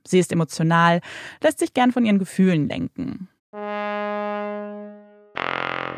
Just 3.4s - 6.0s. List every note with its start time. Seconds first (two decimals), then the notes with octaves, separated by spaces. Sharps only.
3.54 G#3
5.36 F1